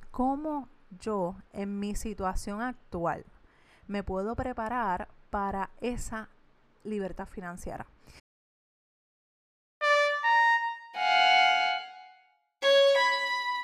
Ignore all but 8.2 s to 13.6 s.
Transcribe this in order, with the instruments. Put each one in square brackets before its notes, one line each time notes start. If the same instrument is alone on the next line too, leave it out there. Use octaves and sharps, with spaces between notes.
[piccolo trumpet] D5
A#5
[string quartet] F5 F#5 G#5
[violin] C#5
B5